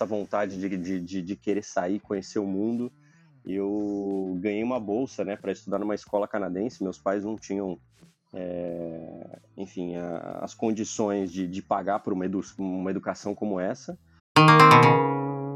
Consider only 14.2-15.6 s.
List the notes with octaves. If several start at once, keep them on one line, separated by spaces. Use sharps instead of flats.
D#3
A#3
C4
B2
C#3